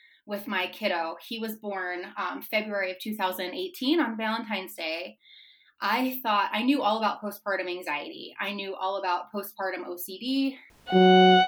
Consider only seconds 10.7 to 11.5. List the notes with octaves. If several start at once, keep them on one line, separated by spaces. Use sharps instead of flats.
F#3 F#5